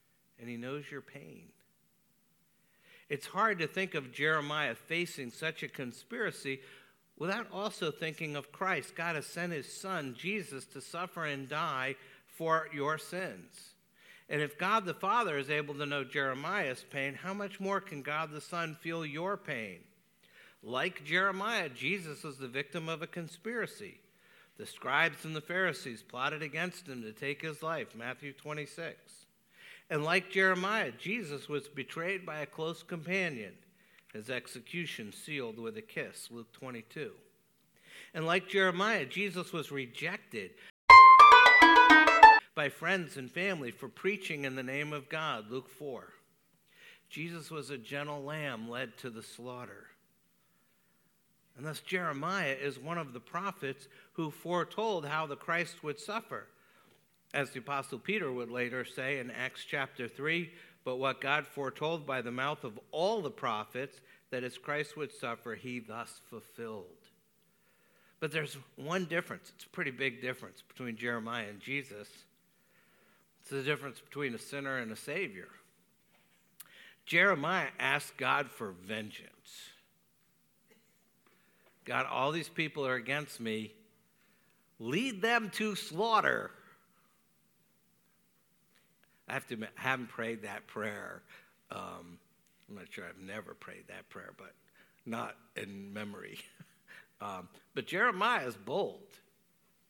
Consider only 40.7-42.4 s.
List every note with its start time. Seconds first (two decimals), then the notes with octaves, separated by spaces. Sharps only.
40.90 C6
41.19 D6
41.32 B4
41.46 B5
41.62 E4
41.76 B4
41.90 D#4
42.07 E5
42.23 A5